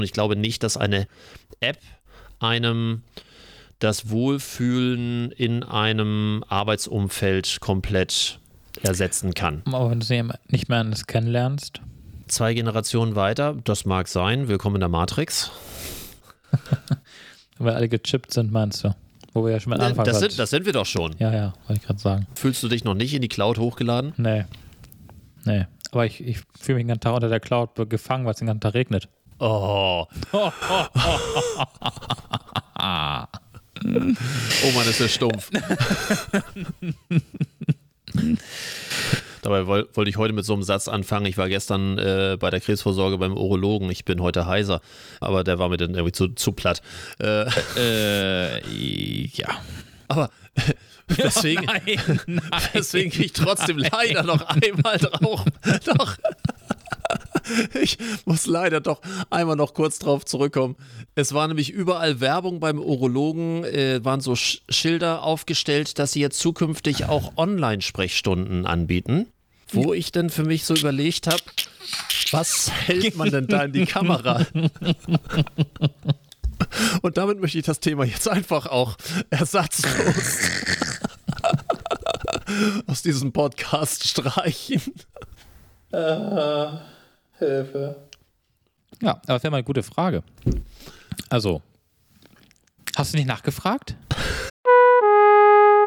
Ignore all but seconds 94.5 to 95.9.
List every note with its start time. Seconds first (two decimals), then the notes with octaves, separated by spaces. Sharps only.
94.67 B4
95.02 G#4